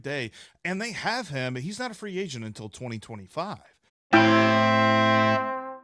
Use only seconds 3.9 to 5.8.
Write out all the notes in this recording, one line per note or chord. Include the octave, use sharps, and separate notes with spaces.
A2 C4 E4 E5 G5 C6